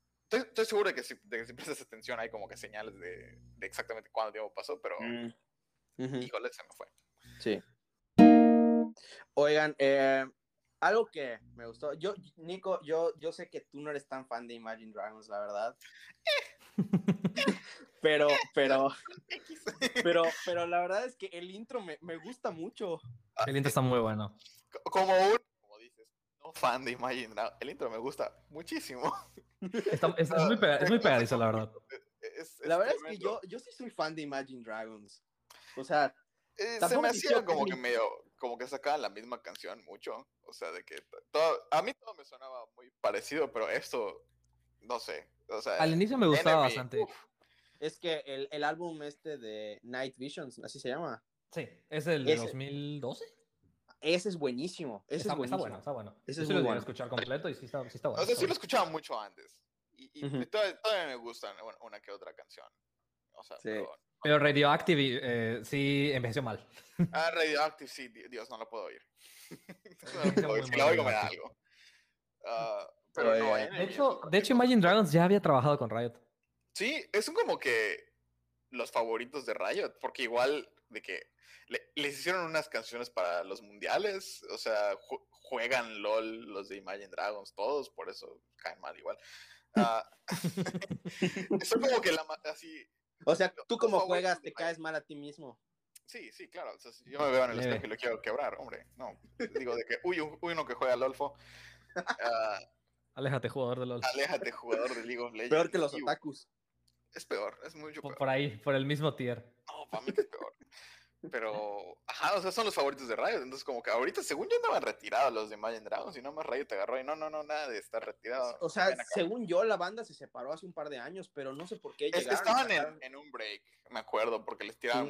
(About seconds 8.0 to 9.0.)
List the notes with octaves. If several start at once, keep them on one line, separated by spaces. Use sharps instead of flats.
A#3 D#4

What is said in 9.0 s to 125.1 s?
Oigan, eh, algo que me gustó, yo, Nico, yo, yo sé que tú no eres tan fan de Imagine Dragons, la verdad. pero, pero, pero, pero la verdad es que el intro me, me gusta mucho. El intro está muy bueno. Como un, como dices, no fan de Imagine Dragons, el intro me gusta muchísimo. Está- es, es muy pega- es muy pegadizo, la verdad. Es- La verdad es que yo, yo sí soy fan de Imagine Dragons. O sea, Eh, se me hacía como que medio, como que sacaban la misma canción mucho. O sea, de que todo, a mí todo me sonaba muy parecido, pero esto, no sé. O sea, Al inicio me gustaba Enemy, bastante. uf, es que el, el álbum este de Night Visions, así se llama, Sí, es el de Ese. 2012. ese es buenísimo. Ese Está, es está buenísimo. bueno, está bueno. Ese es sí muy lo bueno. escuchar completo y sí está, sí está bueno. o sea, está sí lo escuchaba mucho antes. Y, y todavía, todavía me gustan una, una que otra canción. O sea, Sí. pero... Pero Radioactive eh, sí envejeció mal. Ah, Radioactive, sí, di- Dios, no la puedo oír. No puedo oír, si la oigo me da algo. Ah, pero Oye, no, de hecho, de. Imagine Dragons ya había trabajado con Riot. Sí, es como que los favoritos de Riot, porque igual de que le- les hicieron unas canciones para los mundiales, o sea, ju- juegan LOL los de Imagine Dragons, todos, por eso caen mal igual. Ah, son como que la así, O sea, tú como juegas te caes mal a ti mismo. sí, sí, claro, o sea, si yo me veo en el espejo y lo quiero quebrar, hombre, no, digo de que, uy, un- uy, uno que juega LOLfo, ah, Aléjate, jugador de LOL. aléjate jugador de League of Legends. Peor que los Y, otakus. Es peor, es mucho peor. por ahí, por el mismo tier. No, para mí que es peor. Pero, ajá, o sea, son los favoritos de Riot. Entonces, como que ahorita, según yo, andaban retirados los de Imagine Dragons y no más Riot te agarró y no, no, no, nada de estar retirado. O sea, según yo, la banda se separó hace un par de años, pero no sé por qué Es- llegaron. estaban en, un break, me acuerdo, porque les tiraban Sí.